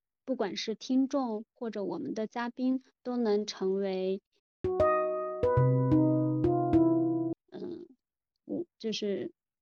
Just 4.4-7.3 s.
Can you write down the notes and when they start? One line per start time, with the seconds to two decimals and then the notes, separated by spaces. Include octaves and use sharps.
4.64 F#4
4.80 D#5
5.43 B4
5.57 C3
5.92 D#4
6.44 F4
6.73 E4